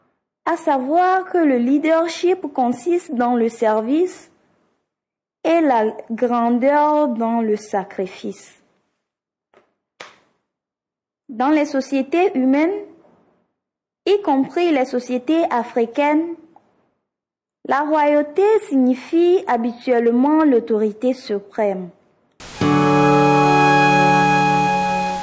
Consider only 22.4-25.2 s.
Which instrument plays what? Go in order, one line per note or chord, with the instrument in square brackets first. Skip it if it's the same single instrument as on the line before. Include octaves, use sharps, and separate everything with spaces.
[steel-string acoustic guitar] D3 [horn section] F#3 [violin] G#5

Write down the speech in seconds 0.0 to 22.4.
à savoir que le leadership consiste dans le service et la grandeur dans le sacrifice. Dans les sociétés humaines, y compris les sociétés africaines, la royauté signifie habituellement l'autorité suprême.